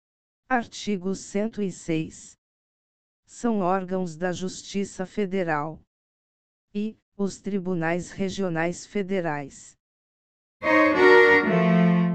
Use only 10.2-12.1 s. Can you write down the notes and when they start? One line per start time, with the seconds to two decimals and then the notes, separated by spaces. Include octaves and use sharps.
10.62 D#4 C5 C#5
10.94 D4 F#4 A#4
11.43 F3 A3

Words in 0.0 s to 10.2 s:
Artigo 106. São órgãos da Justiça Federal. E, os Tribunais Regionais Federais.